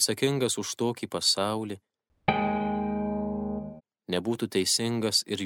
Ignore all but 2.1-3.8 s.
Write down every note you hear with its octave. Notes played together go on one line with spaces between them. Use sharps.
D#2 G#3 G5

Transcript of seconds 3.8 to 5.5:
nebūtų teisingas ir